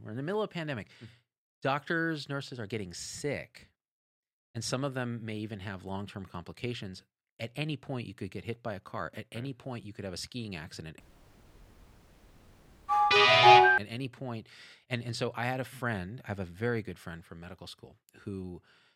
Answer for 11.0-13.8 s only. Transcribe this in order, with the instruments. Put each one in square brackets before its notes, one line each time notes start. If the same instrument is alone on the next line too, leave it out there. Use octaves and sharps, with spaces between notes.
[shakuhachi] G#5 [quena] D6
[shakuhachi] G#4 [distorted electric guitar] B4 D#5
[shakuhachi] E5 [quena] F#5
[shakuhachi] F#4 [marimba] G#5
[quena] G6